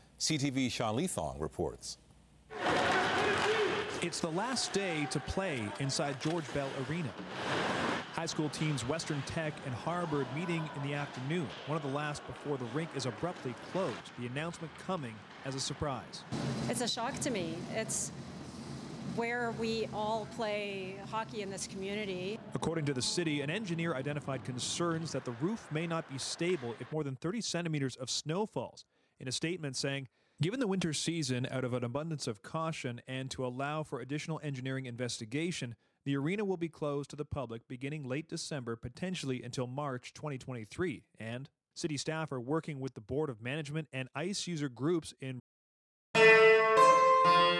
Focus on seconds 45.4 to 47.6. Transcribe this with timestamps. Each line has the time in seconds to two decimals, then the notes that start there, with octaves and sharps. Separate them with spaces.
46.15 A3
46.77 C5
47.24 F3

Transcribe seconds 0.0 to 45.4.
CTV's Sean Leathong reports. It's the last day to play inside George Bell Arena. High school teams Western Tech and Harvard meeting in the afternoon, one of the last before the rink is abruptly closed. The announcement coming as a surprise. It's a shock to me. It's where we all play hockey in this community. According to the city, an engineer identified concerns that the roof may not be stable if more than 30 centimeters of snow falls. In a statement saying, Given the winter season, out of an abundance of caution and to allow for additional engineering investigation, the arena will be closed to the public beginning late December, potentially until March 2023. And City staff are working with the Board of Management and ICE user groups in